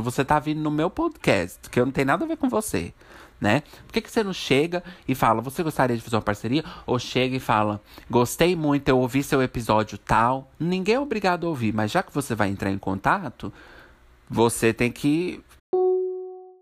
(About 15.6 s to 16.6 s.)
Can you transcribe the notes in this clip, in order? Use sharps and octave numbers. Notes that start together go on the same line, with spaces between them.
F#4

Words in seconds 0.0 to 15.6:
Você tá vindo no meu podcast, que eu não tenho nada a ver com você, né? Por que, que você não chega e fala, você gostaria de fazer uma parceria? Ou chega e fala, gostei muito, eu ouvi seu episódio tal. Ninguém é obrigado a ouvir, mas já que você vai entrar em contato, você tem que